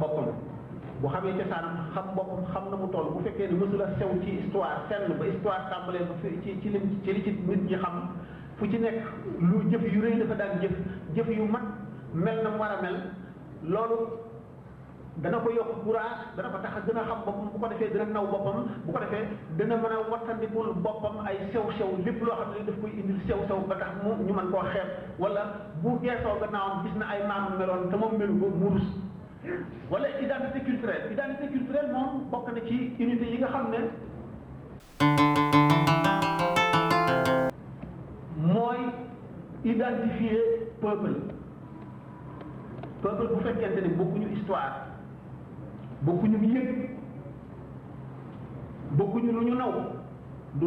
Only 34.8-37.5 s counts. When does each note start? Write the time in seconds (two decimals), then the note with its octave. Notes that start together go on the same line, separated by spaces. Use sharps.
35.00 D3
35.18 D3
35.36 D3
35.53 D3
35.70 E3
35.87 E3
36.04 G3
36.22 G3
36.39 F3
36.56 A4
36.73 E3
36.90 F4
37.07 C3
37.25 C3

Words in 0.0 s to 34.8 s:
boppam bu xamee cosaanam xam boppam xam na mu toll bu fekkee ne mësula sew ci histoire fenn ba histoire tàmbalee ba ci ci lim ci ci nit ñi xam fu ci nekk lu jëf yu rëy dafa daan jëf jëf yu mat mel na mu war a mel loolu dana ko yokk courage dana ko tax a gën a xam boppam bu ko defee dina naw boppam bu ko defee dana mën a wattandikul boppam ay sew-sew lépp loo xam ne daf koy indil sew-sew ba tax mu ñu mën koo xeeb wala bu geesoo gannaawam gis na ay maam meloon te moom melu ko mu rus wala identité culturelle. Identité culturelle moom bokk na ci unité yi nga xam ne